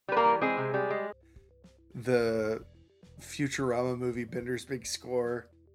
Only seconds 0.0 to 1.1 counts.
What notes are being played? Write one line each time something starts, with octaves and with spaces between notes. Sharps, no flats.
G3 B4
A#3 A#4
E3
G#3 C4 G#4
C3
G3
G#3